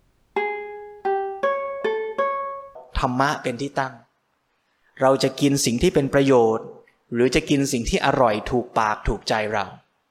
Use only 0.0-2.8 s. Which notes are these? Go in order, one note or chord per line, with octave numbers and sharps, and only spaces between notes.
G#4
G4
C#5
A4
C#5